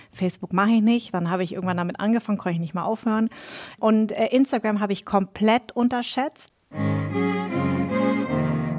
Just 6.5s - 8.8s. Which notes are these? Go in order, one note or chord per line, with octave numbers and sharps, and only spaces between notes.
G#2 D#3 G#3 C#4
F#3 C#4 G#4
F#2 C#3 G#3 C4 F4
A#2 G#3 C#4 G#4 C5
F2 C3 D#3 A#3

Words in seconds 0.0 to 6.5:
Facebook mache ich nicht. Dann habe ich irgendwann damit angefangen, konnte ich nicht mehr aufhören. Und äh, Instagram habe ich komplett unterschätzt.